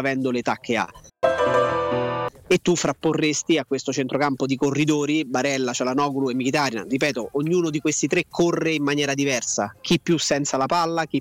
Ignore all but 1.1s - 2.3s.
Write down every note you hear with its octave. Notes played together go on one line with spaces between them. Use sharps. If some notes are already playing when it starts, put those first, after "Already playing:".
E2 C5 E5
B4 D5
B2
B4 D5
E2
B2